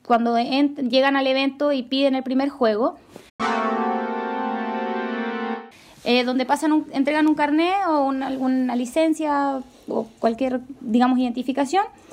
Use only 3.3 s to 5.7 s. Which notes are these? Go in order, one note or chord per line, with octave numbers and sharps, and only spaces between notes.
A3 A#3 C4 F#4 G4 A4